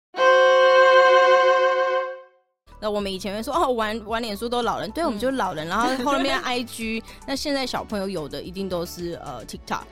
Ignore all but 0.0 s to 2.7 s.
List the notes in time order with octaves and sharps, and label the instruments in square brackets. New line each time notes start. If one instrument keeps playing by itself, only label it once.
[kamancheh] F#4 C5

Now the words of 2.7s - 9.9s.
那我们以前会说哦，玩玩脸书都老人，对，我们就是老人。然后 后面 IG，那现在小朋友有的一定都是呃 TikTok。